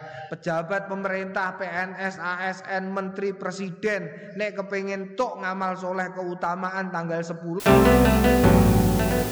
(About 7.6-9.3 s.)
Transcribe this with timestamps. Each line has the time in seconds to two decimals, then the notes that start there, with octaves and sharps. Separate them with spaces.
7.66 C2 C3 G3 A3
7.85 B3
8.05 A3
8.24 B3
8.44 A1 G2 F#3
8.99 A3
9.11 B3